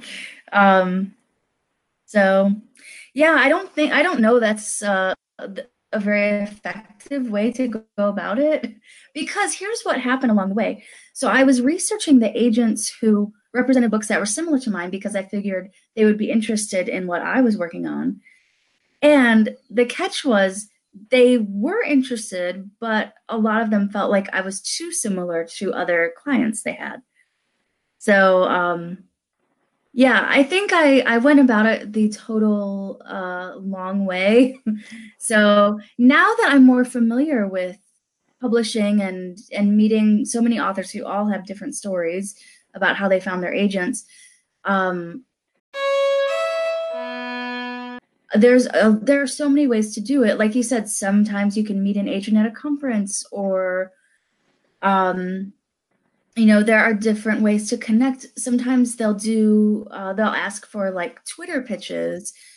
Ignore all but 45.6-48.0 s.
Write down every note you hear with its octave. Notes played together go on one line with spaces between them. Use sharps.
C#5
E5
B3